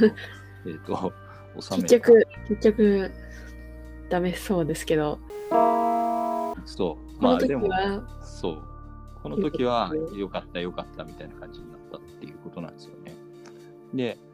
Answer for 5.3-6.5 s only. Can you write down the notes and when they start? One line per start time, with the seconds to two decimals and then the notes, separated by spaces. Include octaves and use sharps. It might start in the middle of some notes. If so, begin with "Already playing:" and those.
Already playing: G#4
5.51 A#3 E4